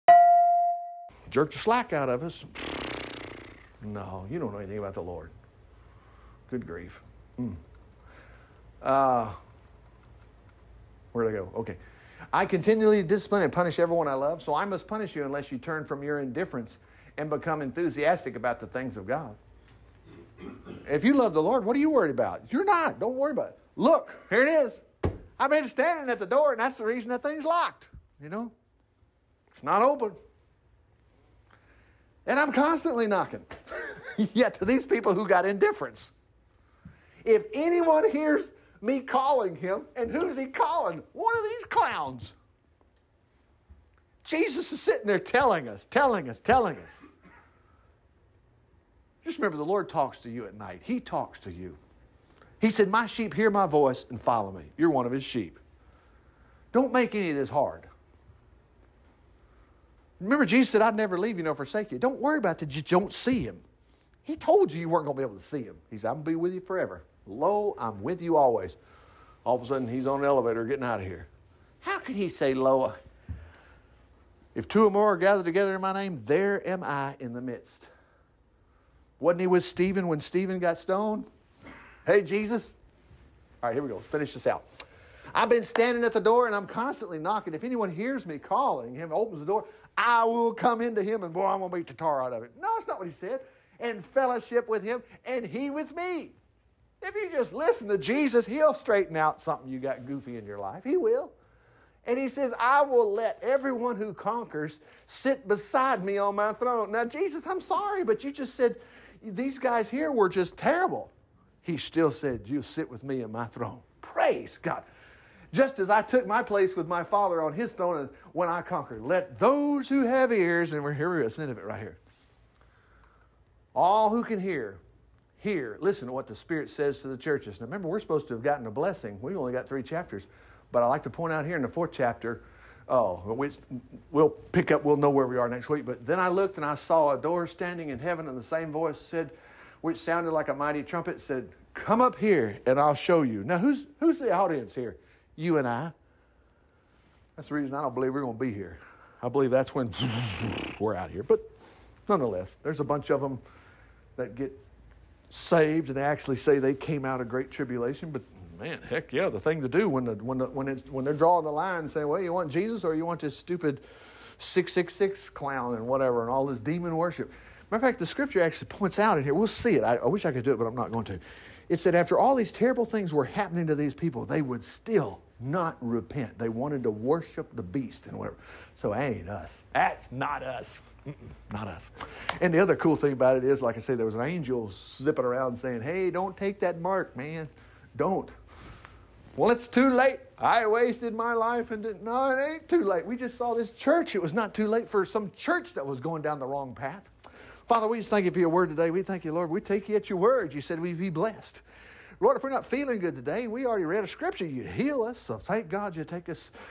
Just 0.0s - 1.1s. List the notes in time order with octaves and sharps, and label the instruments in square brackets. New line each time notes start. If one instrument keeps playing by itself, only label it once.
[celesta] F5